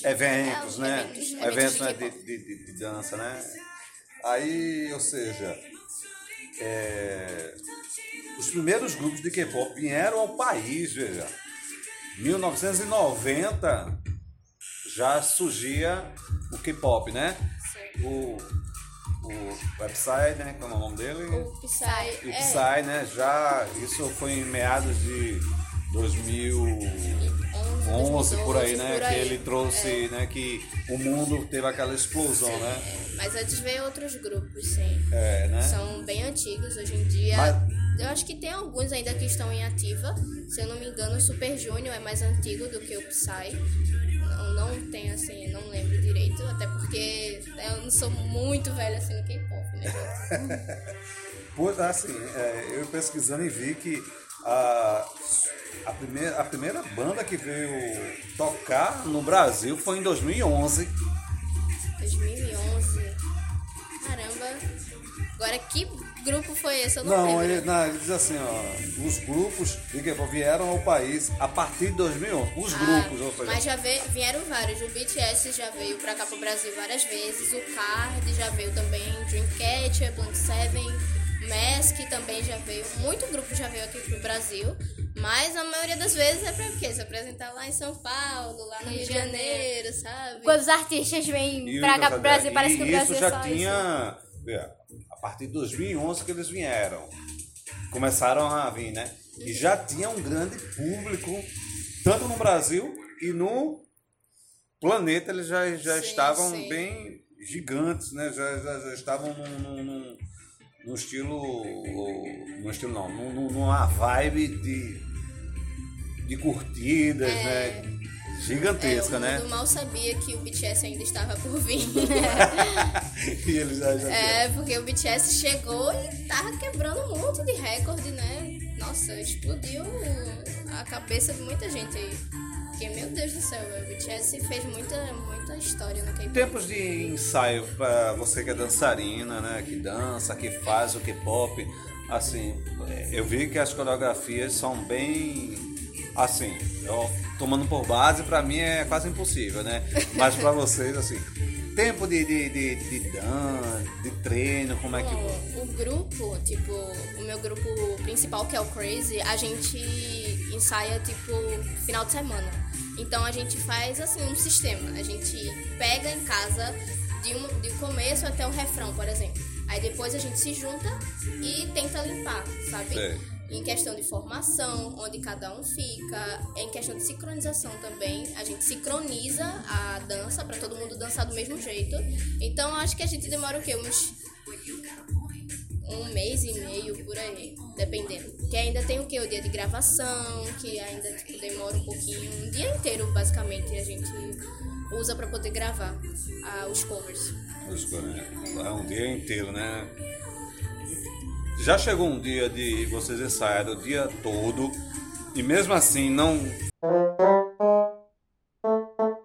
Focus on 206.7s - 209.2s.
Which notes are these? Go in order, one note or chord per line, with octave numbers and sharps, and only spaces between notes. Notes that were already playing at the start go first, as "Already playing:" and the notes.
E3
F3
F#3
G3
G#3
A3
A3